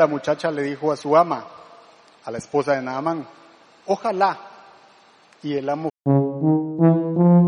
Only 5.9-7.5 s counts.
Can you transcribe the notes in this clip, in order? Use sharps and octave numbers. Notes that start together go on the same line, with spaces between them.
C#3
D#3
E3
F3